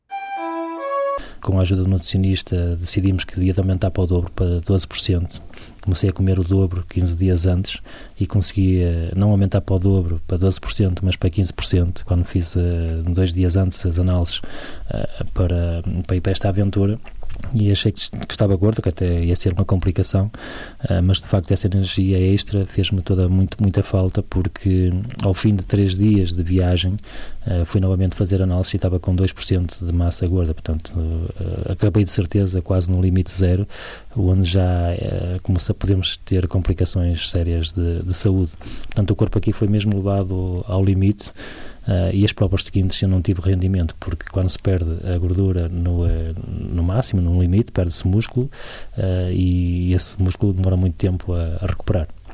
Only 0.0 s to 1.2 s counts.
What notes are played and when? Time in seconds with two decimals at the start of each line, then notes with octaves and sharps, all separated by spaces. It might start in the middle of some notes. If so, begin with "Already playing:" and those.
0.11 G5
0.39 E4
0.80 C#5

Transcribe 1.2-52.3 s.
com a ajuda do nutricionista decidimos que devia aumentar para o dobro para 12% comecei a comer o dobro 15 dias antes e consegui uh, não aumentar para o dobro, para 12%, mas para 15%, quando fiz uh, dois dias antes as análises uh, para, para ir para esta aventura. E achei que, estava gordo, que até ia ser uma complicação, mas de facto essa energia extra fez-me toda muito, muita falta, porque ao fim de três dias de viagem fui novamente fazer análise e estava com 2% de massa gorda, portanto acabei de certeza quase no limite zero, onde já uh, podemos ter complicações sérias de, de saúde. Portanto o corpo aqui foi mesmo levado ao limite Uh, e as provas seguintes eu não tive rendimento, porque quando se perde a gordura no, uh, no máximo, no limite, perde-se músculo uh, e esse músculo demora muito tempo a, a recuperar.